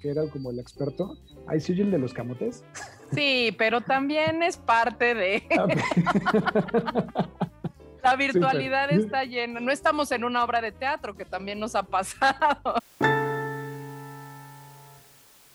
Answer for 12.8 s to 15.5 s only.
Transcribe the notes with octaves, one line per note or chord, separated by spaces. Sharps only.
C#3 A4 A6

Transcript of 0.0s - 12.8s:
que era como el experto, ahí sí el de los camotes. Sí, pero también es parte de... La virtualidad está llena. No estamos en una obra de teatro, que también nos ha pasado.